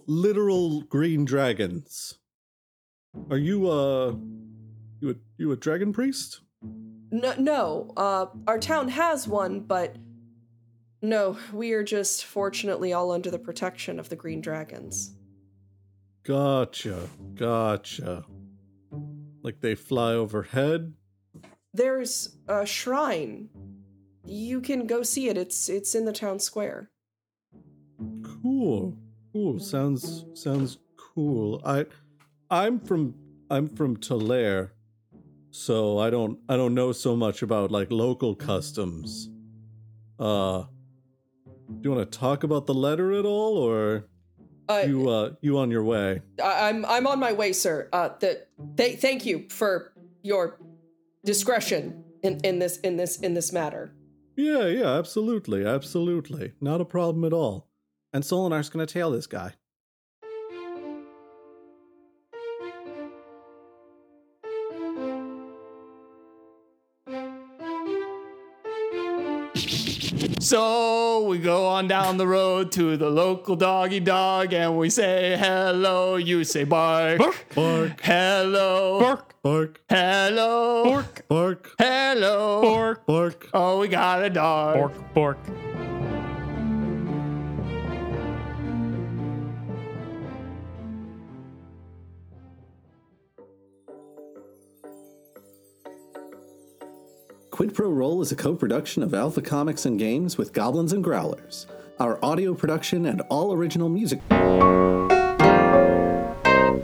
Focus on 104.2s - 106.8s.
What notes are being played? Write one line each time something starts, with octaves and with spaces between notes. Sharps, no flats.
B1 F#2
C#6
F#4 F5
F2 D#3 G3 A#3 F4
C#5
C2 D#4 C5 A#5